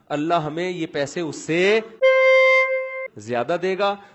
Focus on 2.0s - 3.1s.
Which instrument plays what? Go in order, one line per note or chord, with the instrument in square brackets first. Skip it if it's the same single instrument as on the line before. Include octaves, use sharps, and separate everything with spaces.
[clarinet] C5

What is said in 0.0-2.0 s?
اللہ ہمیں یہ پیسے اس سے